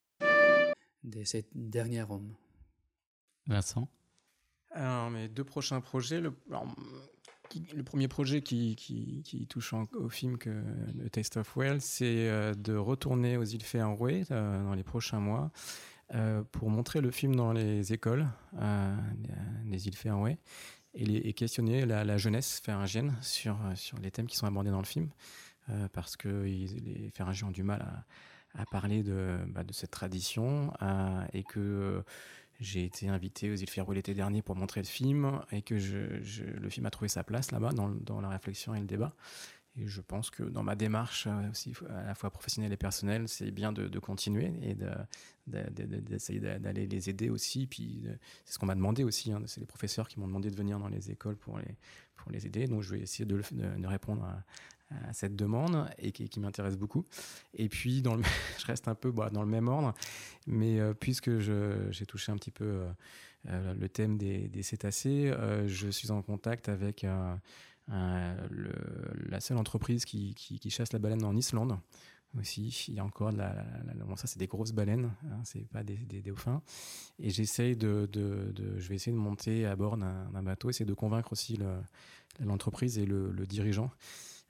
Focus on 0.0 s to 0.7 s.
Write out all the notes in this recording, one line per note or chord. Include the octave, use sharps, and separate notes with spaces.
D5